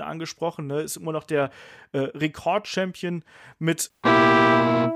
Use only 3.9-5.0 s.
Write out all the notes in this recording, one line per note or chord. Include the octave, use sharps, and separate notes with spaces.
B2 A#3 E4 G4